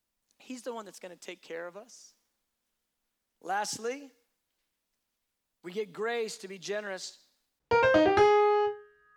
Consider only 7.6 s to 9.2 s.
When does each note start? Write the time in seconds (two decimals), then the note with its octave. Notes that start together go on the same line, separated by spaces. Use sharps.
7.71 A#4
7.83 C5
7.94 D#4
8.06 G4
8.17 G#4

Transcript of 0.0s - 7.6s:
He's the one that's going to take care of us. Lastly, we get grace to be generous